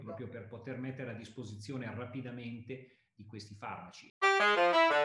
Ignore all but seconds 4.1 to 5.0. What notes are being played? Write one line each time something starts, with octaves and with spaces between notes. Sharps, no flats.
G4
G#3
F3
E4
D3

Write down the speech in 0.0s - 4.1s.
proprio per poter mettere a disposizione rapidamente di questi farmaci.